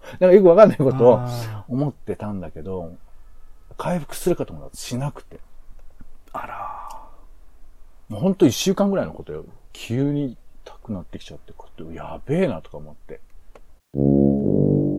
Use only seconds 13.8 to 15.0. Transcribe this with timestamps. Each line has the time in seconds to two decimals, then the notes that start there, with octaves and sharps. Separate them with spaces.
13.95 C#2
14.42 G1